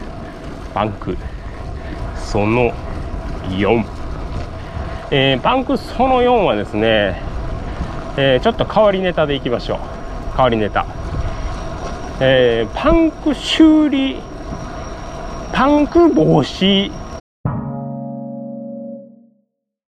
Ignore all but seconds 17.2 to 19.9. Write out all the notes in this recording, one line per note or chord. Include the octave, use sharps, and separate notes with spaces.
C#3 G#3 A#3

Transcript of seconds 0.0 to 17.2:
パンクその4 えー、パンクその4はですね、えー、ちょっと変わりネタでいきましょう。変わりネタ。えー、パンク修理パンク防止